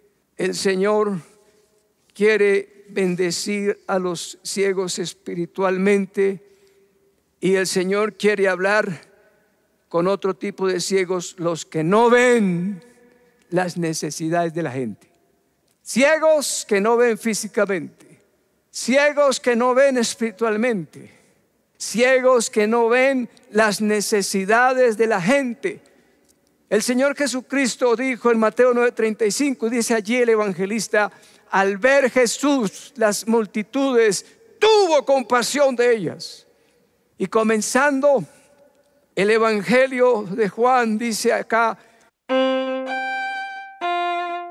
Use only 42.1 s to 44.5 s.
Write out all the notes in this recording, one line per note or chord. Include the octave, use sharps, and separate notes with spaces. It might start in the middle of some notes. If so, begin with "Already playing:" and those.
C4
G5
F4